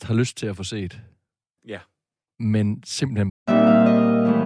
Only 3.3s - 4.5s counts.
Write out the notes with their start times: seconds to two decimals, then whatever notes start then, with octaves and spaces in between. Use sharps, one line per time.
3.47 A#2 G3 C4 D#4 E5
3.67 F5
3.86 D#5
4.25 A2 E3 A3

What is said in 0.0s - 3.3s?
har lyst til at få set, Ja. men simpelthen